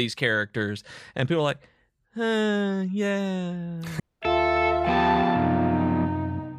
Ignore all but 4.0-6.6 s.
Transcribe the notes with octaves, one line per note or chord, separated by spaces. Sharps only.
D#2 F4 A4 E5
F3 B3 G4 A5
F#2 C3 D#4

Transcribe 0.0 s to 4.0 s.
these characters, and people like. Uh, yeah.